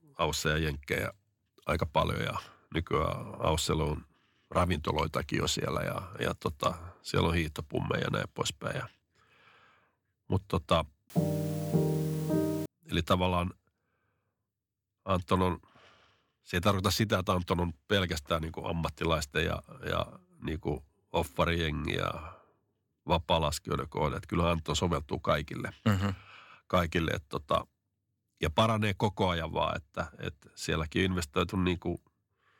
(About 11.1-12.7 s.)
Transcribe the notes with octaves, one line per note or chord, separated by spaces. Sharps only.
G2 D#3 G3
F2 D#3 G3
G2 D#3 G3 D#4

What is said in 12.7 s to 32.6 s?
eli tavallaan Anton on, se ei tarkoita sitä, että Anton on pelkästään niin ammattilaisten ja, ja niin offarijengi ja vapaalaskijoiden kohde. Että kyllä Anton soveltuu kaikille. Mm-hmm. kaikille että tota, ja paranee koko ajan vaan, että, että sielläkin on investoitu niin kuin